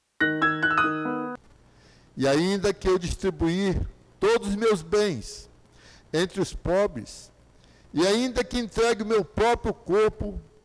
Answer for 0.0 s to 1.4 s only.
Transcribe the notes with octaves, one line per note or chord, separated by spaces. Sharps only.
D#3 F#6 A#6
D#3 E6 G#6
D#3 F#6
E6
D#6 F#6
D#3
B3